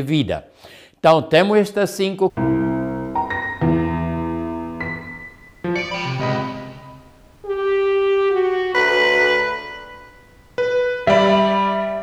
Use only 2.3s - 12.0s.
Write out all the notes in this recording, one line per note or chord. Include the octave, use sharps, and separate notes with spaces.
C2
A#5
A#6
E2
B6
F3
D5 C#7 D7
G5 B5
C3
C#2 C3 D#5 B5
G4
F#4
D2 B4
B4
G3 D5 E5 B5